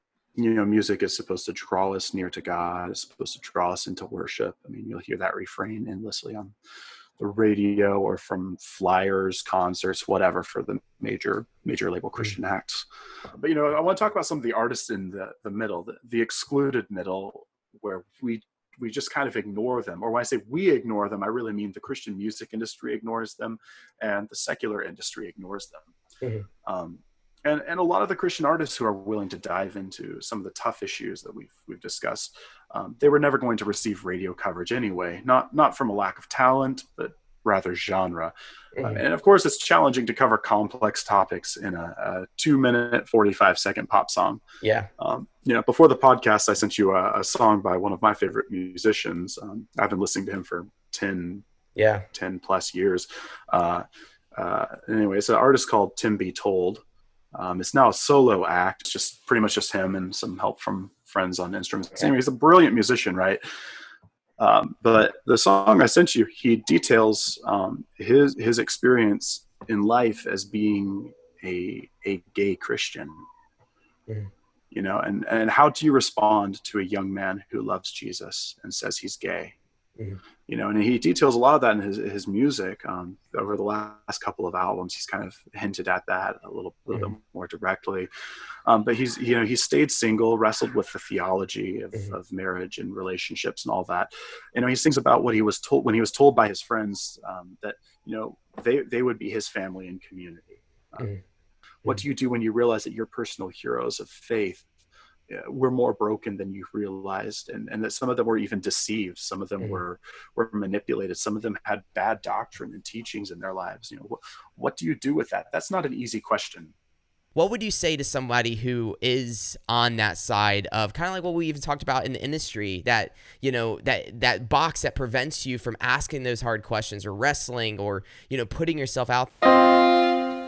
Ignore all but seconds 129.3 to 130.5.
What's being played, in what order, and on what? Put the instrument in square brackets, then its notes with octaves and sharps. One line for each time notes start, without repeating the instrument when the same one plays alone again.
[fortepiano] C4 D#5 [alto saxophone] F4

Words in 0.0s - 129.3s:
you know music is supposed to draw us near to God, it's supposed to draw us into worship. I mean, you'll hear that refrain endlessly on the radio or from flyers, concerts, whatever for the major major label mm. Christian acts. But you know, I want to talk about some of the artists in the the middle, the, the excluded middle, where we we just kind of ignore them or when i say we ignore them i really mean the christian music industry ignores them and the secular industry ignores them mm-hmm. um, and, and a lot of the christian artists who are willing to dive into some of the tough issues that we've, we've discussed um, they were never going to receive radio coverage anyway not not from a lack of talent but rather genre. Uh, mm-hmm. And of course, it's challenging to cover complex topics in a, a two minute, 45 second pop song. Yeah. Um, you know, before the podcast, I sent you a, a song by one of my favorite musicians. Um, I've been listening to him for 10, yeah. 10 plus years. Uh, uh, anyway, it's an artist called Tim Be Told. Um, it's now a solo act, it's just pretty much just him and some help from friends on instruments. Anyway, he's a brilliant musician, right? Um, but the song I sent you, he details um, his his experience in life as being a a gay Christian. Mm. You know, and and how do you respond to a young man who loves Jesus and says he's gay? Mm-hmm. You know, and he details a lot of that in his his music. Um, over the last couple of albums, he's kind of hinted at that a little, little mm-hmm. bit more directly. Um, but he's you know he stayed single, wrestled with the theology of, mm-hmm. of marriage and relationships and all that. You know, he sings about what he was told when he was told by his friends um, that you know they they would be his family and community. Um, mm-hmm. what do you do when you realize that your personal heroes of faith were more broken than you've realized and, and that some of them were even deceived. Some of them mm-hmm. were were manipulated. Some of them had bad doctrine and teachings in their lives. You know what, what do you do with that? That's not an easy question what would you say to somebody who is on that side of kind of like what we even talked about in the industry that you know that that box that prevents you from asking those hard questions or wrestling or you know putting yourself out